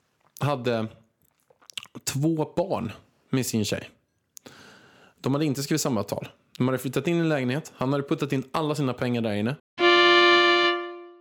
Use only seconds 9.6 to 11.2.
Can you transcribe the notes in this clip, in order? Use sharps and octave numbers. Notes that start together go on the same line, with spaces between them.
F4 D5